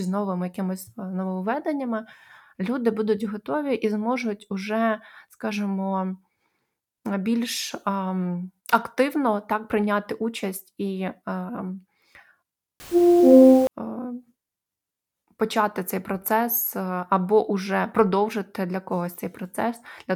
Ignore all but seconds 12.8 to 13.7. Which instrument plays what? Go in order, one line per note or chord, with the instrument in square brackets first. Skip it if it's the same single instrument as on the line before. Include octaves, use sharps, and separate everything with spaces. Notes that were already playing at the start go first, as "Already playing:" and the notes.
[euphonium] F4
C4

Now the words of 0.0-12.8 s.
з новими якимись е, нововведеннями, люди будуть готові і зможуть уже, скажімо, більш активно так прийняти участь і